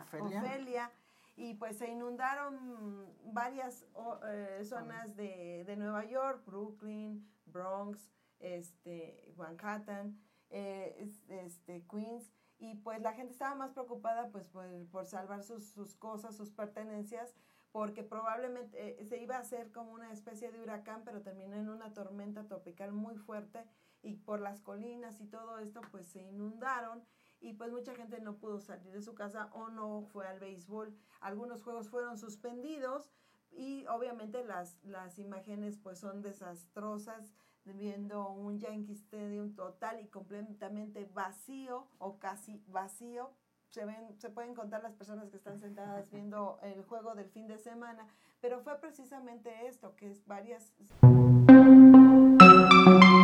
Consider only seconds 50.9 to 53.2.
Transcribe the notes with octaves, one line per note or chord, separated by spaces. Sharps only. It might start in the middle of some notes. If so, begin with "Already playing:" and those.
B2
C4
C4
F#3 E6
D6
F#3
C6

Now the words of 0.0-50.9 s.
Ofelia. Ofelia y pues se inundaron varias o- eh, zonas de, de Nueva York, Brooklyn, Bronx, este, Manhattan, eh, es- este, Queens, y pues la gente estaba más preocupada pues por, por salvar sus, sus cosas, sus pertenencias, porque probablemente eh, se iba a hacer como una especie de huracán, pero terminó en una tormenta tropical muy fuerte y por las colinas y todo esto pues se inundaron y pues mucha gente no pudo salir de su casa o no fue al béisbol. Algunos juegos fueron suspendidos y obviamente las, las imágenes pues son desastrosas viendo un Yankee Stadium total y completamente vacío o casi vacío. Se, ven, se pueden contar las personas que están sentadas viendo el juego del fin de semana, pero fue precisamente esto, que es varias